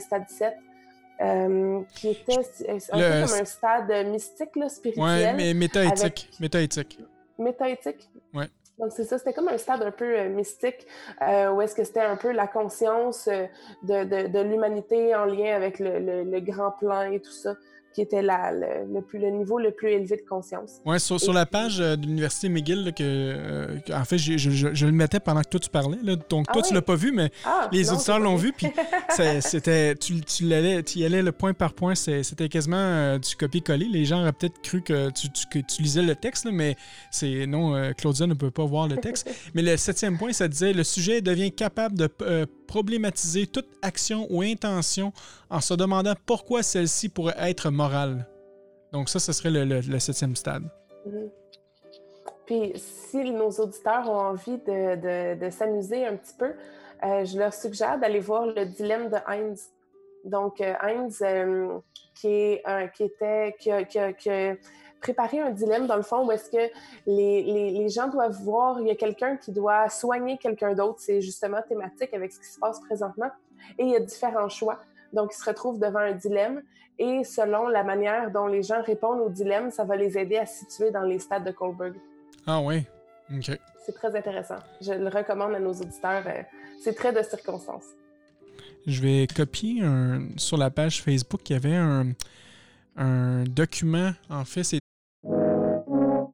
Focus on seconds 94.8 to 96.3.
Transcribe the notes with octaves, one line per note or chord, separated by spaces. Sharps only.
G#2 D#3 E3 G#3 B3 D#5
C#3 G#3 C4 C#4